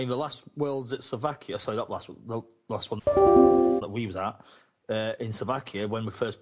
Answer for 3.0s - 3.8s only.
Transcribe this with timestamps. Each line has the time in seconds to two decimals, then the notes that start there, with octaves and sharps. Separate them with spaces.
3.07 D5
3.17 G4
3.27 F4
3.36 C4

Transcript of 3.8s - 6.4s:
that we was at, uh, in Slovakia when we first